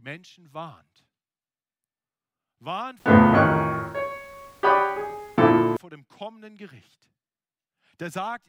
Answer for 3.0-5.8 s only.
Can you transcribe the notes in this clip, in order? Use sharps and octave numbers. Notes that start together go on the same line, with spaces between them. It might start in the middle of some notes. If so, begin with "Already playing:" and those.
E2 A2 C#3 F3 G#3 B3
A1 F2 D#3 C#4 C#6 F#6
C#5
G4 C#5 D5 F#5 B5 D#6
G#4
A#2 D3 F3 E4 A4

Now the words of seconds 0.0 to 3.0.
Menschen warnt. Warnt